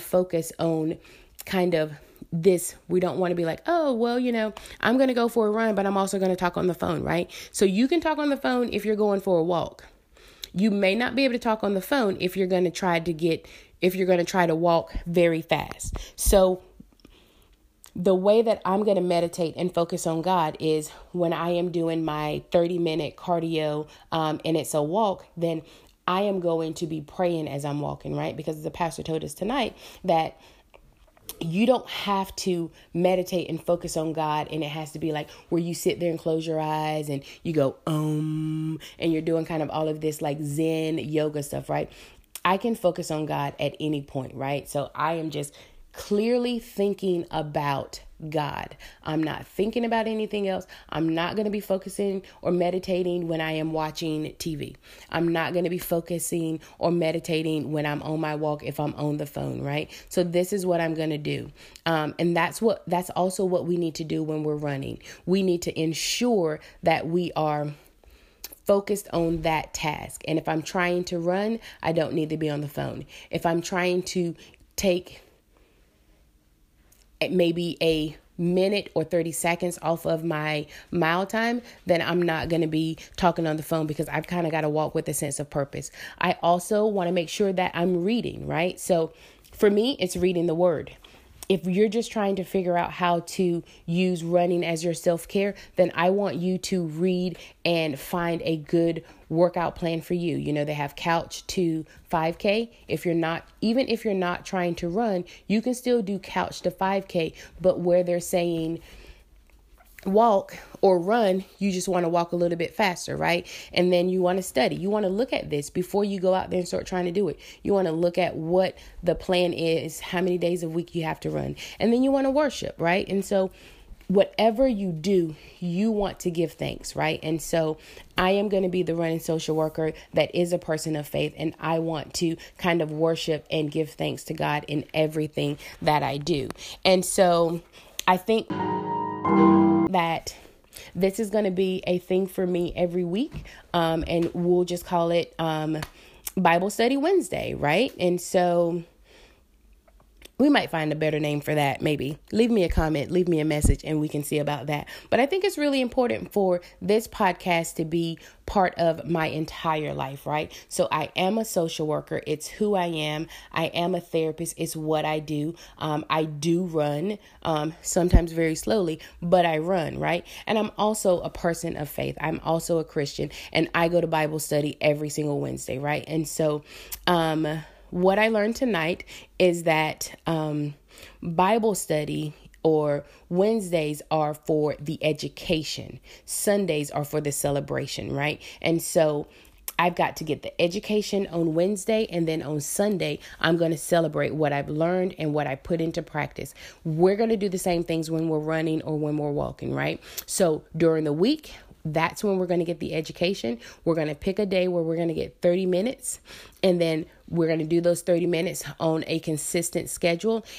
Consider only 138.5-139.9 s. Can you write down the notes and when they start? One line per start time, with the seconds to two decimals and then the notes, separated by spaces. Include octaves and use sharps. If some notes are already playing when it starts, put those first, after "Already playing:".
Already playing: G#2 D#3 F#3 B5
138.60 A#5
139.25 G2 E3 G3 A#3 C6